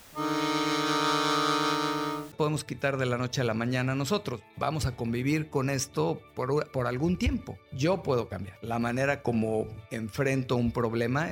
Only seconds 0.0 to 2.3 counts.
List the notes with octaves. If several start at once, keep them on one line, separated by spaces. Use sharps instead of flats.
D3 D#3 D#4